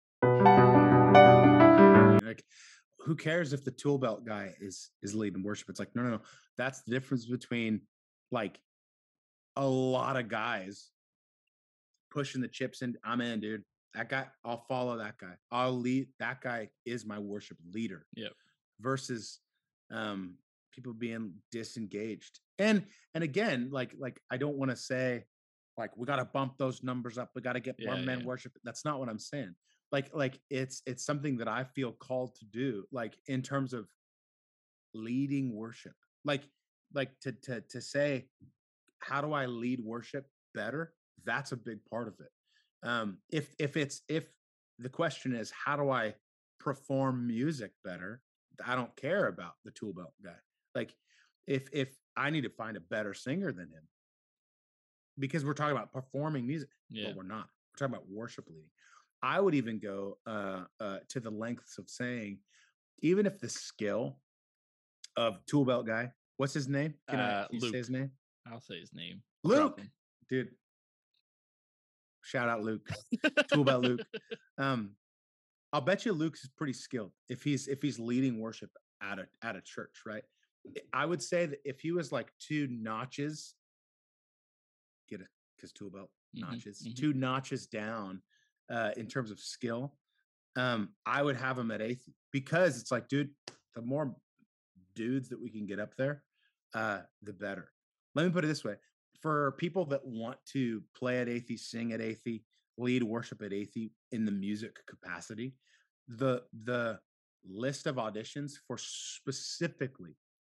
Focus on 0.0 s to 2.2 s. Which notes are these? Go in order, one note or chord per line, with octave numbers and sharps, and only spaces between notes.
B2 B4
G3
F#5 A5
B2
D4
B2
G3
D5 F#5
B2
D4
E4
G3
A2